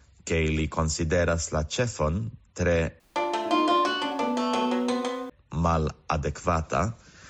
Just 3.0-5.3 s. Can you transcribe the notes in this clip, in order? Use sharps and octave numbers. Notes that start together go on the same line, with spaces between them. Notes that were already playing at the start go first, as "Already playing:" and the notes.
D4 F4
A3
E4
D#4 F4
D4 F4
D4 F#4
C#4 D4
B3 D4
A3
F#3 B3
F#3
B3 C4
B3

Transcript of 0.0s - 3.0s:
che li consideras la cefon tre